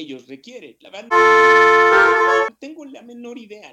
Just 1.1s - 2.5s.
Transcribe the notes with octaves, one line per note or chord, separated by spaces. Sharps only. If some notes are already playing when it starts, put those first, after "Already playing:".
Already playing: F4 A4
G4 A#4
F4 A4
F4 A4
A4 C#5